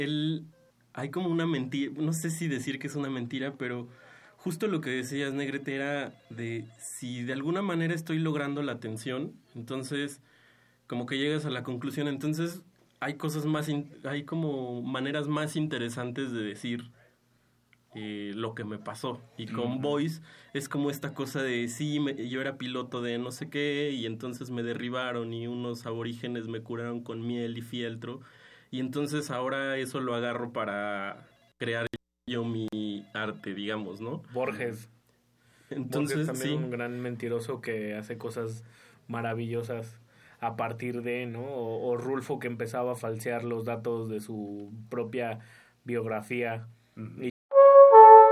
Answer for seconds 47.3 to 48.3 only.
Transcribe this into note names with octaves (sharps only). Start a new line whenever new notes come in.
C#5
A4